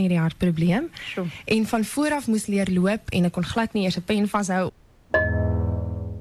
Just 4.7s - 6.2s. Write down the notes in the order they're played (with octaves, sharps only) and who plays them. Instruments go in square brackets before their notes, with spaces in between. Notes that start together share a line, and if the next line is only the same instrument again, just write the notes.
[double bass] E2 G#2 [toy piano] D#5